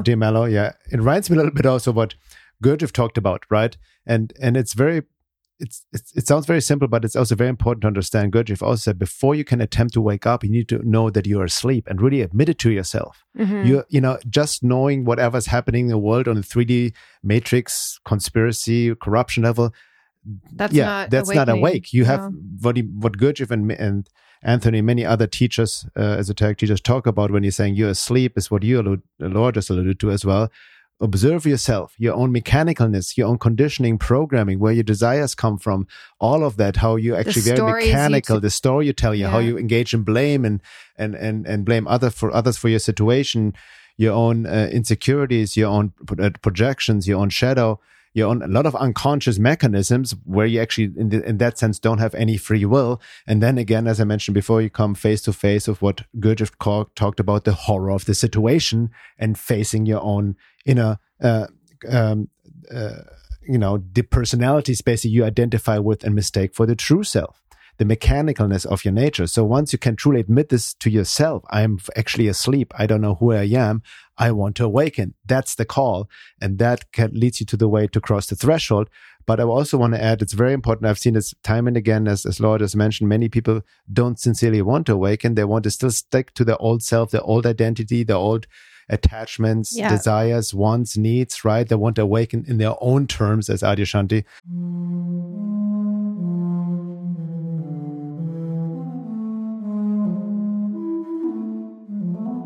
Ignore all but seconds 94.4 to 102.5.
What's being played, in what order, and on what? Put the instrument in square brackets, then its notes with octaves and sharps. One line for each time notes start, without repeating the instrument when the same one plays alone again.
[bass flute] F3
G#3
F3
F3
E3
E3
E3
D3
E3
C4
B3
A3
G#3
F3
G#3
E4
E4
E4
B3
A3
G#3
F3
A3
B3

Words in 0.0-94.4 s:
DeMello, yeah. It reminds me a little bit also what Gurdjieff talked about, right? And and it's very it's, it's, it sounds very simple, but it's also very important to understand. Gurdjieff also said before you can attempt to wake up, you need to know that you're asleep and really admit it to yourself. Mm-hmm. You you know just knowing whatever's happening in the world on the 3D matrix, conspiracy, corruption level. That's yeah, not that's awakening. not awake. You have no. what he, what Gurdjieff and and Anthony, many other teachers, uh, esoteric teachers, talk about when you're saying you're asleep is what you allude, Laura just alluded to as well observe yourself, your own mechanicalness, your own conditioning, programming, where your desires come from, all of that, how you actually very mechanical, the story you tell you, yeah. how you engage in blame and, and, and, and blame other for others for your situation, your own uh, insecurities, your own uh, projections, your own shadow, your own a lot of unconscious mechanisms where you actually in, the, in that sense don't have any free will and then again as i mentioned before you come face to face with what Gurdjieff talked about the horror of the situation and facing your own inner uh, um, uh, you know the personality space that you identify with and mistake for the true self the mechanicalness of your nature. So once you can truly admit this to yourself, I'm actually asleep. I don't know who I am. I want to awaken. That's the call. And that can, leads you to the way to cross the threshold. But I also want to add, it's very important. I've seen this time and again, as, as Laura has mentioned, many people don't sincerely want to awaken. They want to still stick to their old self, their old identity, their old attachments, yeah. desires, wants, needs, right? They want to awaken in their own terms, as Adyashanti